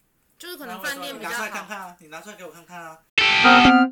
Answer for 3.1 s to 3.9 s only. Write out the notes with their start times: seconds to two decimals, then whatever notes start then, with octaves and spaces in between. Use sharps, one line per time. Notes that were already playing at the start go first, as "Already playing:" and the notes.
3.19 G4 A4
3.44 B3 C4 A#4 D#6
3.65 C4 F6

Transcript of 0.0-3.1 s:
就是可能饭店比较好。你拿出来看看啊！你拿出来给我看看啊！